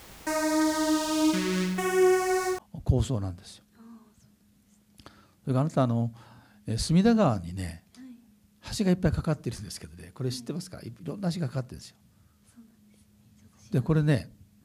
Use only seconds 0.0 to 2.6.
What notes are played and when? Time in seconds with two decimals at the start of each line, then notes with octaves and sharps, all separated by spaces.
0.27 D#4
1.33 F#3
1.78 F#4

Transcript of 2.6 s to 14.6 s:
構想なんですよ。それからあなたあの隅田川にね橋がいっぱいかかってるんですけどねこれ知ってますか？い。ろんな橋がかかってるんですよ。でこれね